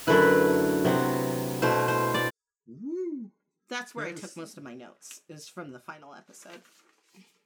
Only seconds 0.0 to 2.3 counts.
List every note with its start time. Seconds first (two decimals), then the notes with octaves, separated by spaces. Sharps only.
0.07 F#2 D3 A3 E4 B4
0.85 C3 F#3 B3
1.62 B2 A3 E4 C5
1.88 C5
2.14 D5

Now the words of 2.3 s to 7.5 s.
woo. That's where I There's- took most of my notes, is from the final episode.